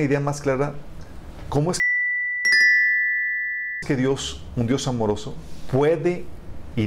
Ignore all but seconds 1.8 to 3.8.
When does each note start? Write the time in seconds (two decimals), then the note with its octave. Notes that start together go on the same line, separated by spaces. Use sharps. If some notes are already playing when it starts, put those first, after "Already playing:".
Already playing: B6
2.45 B6
2.52 A6
2.61 B6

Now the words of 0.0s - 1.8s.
idea más clara cómo es